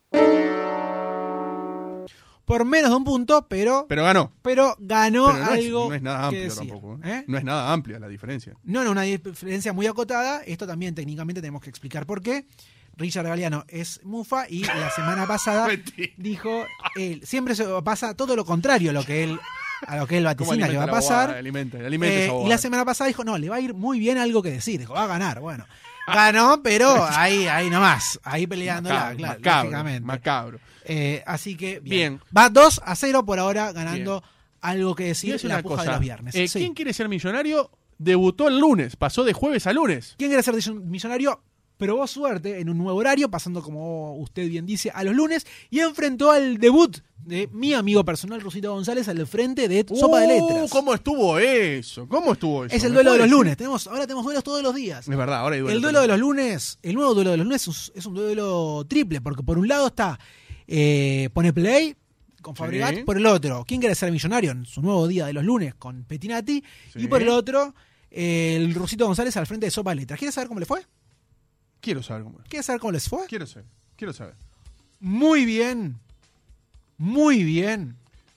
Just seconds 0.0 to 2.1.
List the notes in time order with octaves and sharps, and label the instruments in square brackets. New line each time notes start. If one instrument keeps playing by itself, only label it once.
[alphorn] F#3 [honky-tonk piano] D4 D#4 A4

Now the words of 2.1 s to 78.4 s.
Por menos de un punto, pero, Pero ganó. pero ganó Pero no, es, algo no es nada amplio decir. tampoco. ¿eh? ¿Eh? No es nada amplia la diferencia. No, no, una diferencia muy acotada. Esto también técnicamente tenemos que explicar por qué. Richard Galeano es Mufa y la semana pasada dijo, él, siempre se pasa todo lo contrario a lo que él, a lo que él ¿Cómo vaticina que va a alimenta pasar. bobada? Alimente, alimente Eh, esa y la semana pasada dijo, no, le va a ir muy bien algo que decir. Dijo, va a ganar. Bueno, ganó, pero ahí, ahí nomás. Ahí peleándola, Macabro, claro, macabro. Eh, así que, bien. Bien. Va 2 a 0 por ahora, ganando algo que decir es la una puja cosa. de los viernes. eh, Sí. ¿Quién quiere ser millonario? Debutó el lunes. Pasó de jueves a lunes. ¿Quién quiere ser millonario? Probó suerte en un nuevo horario, pasando, como usted bien dice, a los lunes y enfrentó al debut de mi amigo personal, Rusito González, al frente de Sopa de Uh, Letras. ¿Cómo estuvo eso? ¿Cómo estuvo eso? Es el ¿Me duelo de los decir? lunes. Tenemos, ahora tenemos duelos todos los días. Es verdad, ahora hay duelo. El duelo de los lunes, el nuevo duelo de los lunes es, es un duelo triple, porque por un lado está eh, Pone Play con Fabregat, Sí. por el otro, ¿quién quiere ser millonario? En su nuevo día de los lunes con Petinati, Sí. y por el otro, eh, el Rusito González al frente de Sopa de Letras. ¿Quieres saber cómo le fue? Quiero saber cómo. ¿Quieres saber cómo les fue? Quiero saber. Quiero saber. Muy bien. Muy bien.